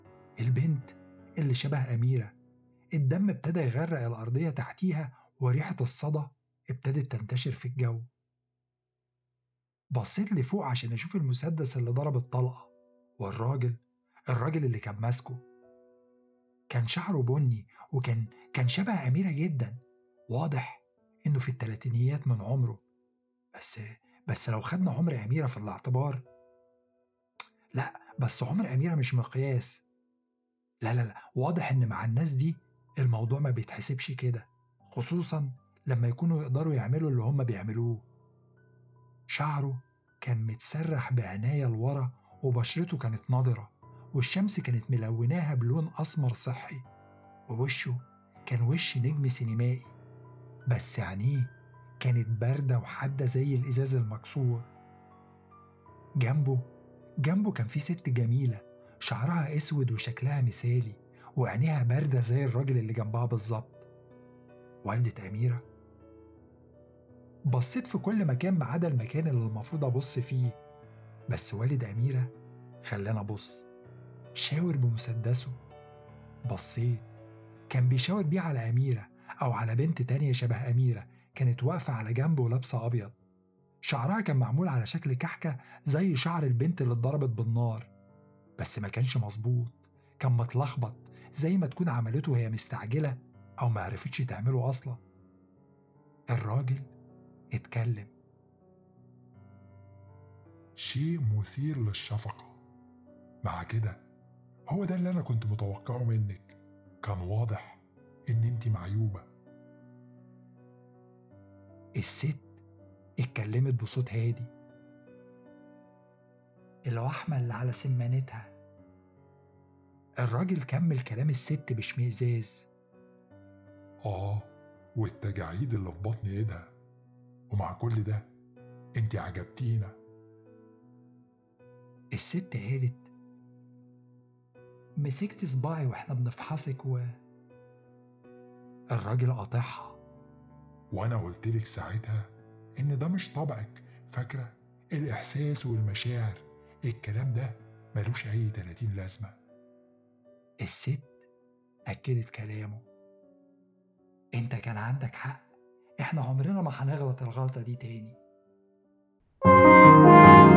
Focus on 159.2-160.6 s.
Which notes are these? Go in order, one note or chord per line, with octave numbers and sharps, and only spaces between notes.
F#2 C5
D#4
D#3
G#3 F4
F#2